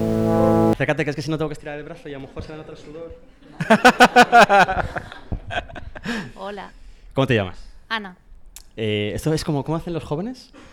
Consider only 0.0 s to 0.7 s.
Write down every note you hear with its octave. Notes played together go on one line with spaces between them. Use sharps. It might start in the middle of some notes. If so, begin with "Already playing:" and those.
Already playing: A2 E3
C4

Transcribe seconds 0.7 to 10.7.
Acércate, que es que si no tengo que estirar el brazo y a lo mejor se me nota el sudor. Hola. ¿Cómo te llamas? Ana. Eh, esto es como, ¿cómo hacen los jóvenes?